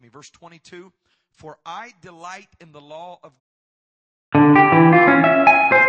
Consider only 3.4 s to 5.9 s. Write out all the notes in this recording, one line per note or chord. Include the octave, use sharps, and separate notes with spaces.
D3
G4
E3
F4
C#4
E5
G#5
C5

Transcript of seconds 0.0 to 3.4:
me. Verse 22, for I delight in the law of